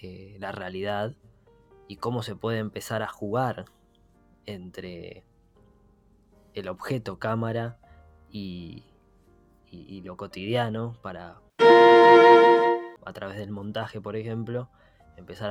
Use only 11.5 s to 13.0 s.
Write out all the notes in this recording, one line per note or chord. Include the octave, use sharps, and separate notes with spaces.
F4 A#4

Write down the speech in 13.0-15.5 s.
a través del montaje por ejemplo empezar